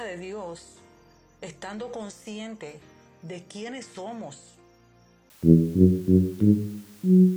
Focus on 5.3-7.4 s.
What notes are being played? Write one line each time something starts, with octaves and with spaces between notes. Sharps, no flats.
E2
F#2
F#2
G#2
F#3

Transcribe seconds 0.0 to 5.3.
de Dios, estando conscientes de quiénes somos,